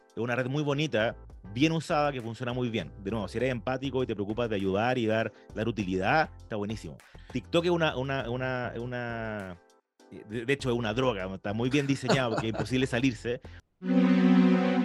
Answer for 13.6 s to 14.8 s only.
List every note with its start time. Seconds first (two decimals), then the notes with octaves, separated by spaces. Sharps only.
13.80 F#3 B3 C4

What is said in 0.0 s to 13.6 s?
una red muy bonita, bien usada, que funciona muy bien. De nuevo, si eres empático y te preocupas de ayudar y dar, dar utilidad, está buenísimo. TikTok es una, una, una, una de, hecho es una droga, está muy bien diseñado porque es imposible salirse.